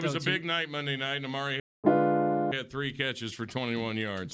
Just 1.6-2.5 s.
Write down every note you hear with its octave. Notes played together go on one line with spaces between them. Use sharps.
D3 G#3 D4 F4 B4